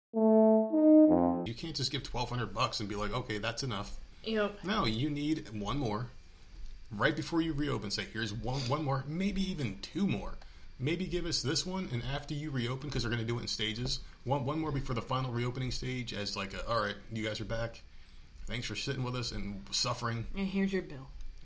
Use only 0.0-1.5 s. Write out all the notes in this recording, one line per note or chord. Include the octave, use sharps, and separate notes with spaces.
A3
D#4
F2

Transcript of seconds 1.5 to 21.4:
You can't just give twelve hundred bucks and be like, okay, that's enough. you know No, you need one more right before you reopen. Say, here's one, one more, maybe even two more. Maybe give us this one, and after you reopen, because they're going to do it in stages, one one more before the final reopening stage, as like, a, all right, you guys are back. Thanks for sitting with us and suffering. and here's your bill.